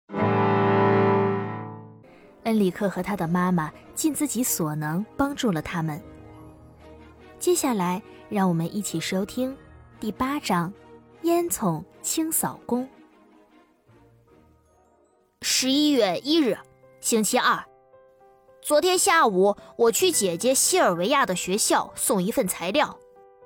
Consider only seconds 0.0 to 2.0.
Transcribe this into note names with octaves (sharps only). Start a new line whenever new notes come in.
A2 D3 E3 G3